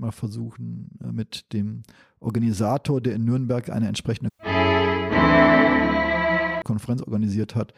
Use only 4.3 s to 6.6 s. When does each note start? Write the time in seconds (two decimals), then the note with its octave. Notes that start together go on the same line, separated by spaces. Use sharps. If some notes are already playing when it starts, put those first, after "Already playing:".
4.44 F#2 E4 G#4 A4
5.11 D2 E3 C4 D4 E4 A4
5.79 F3 E4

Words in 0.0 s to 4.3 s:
mal versuchen, äh, mit dem Organisator, der in Nürnberg eine entsprechende